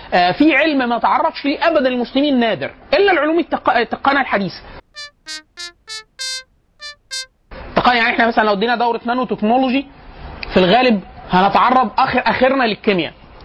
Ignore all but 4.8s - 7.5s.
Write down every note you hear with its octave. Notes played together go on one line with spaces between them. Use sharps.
D5
D#4
F4
A4
C5
D5
C5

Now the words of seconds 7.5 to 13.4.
التقنيه يعني إحنا مثلا لو ادينا دورة نانو تكنولوجي في الغالب هنتعرض اخر آخرنا للكيمياء.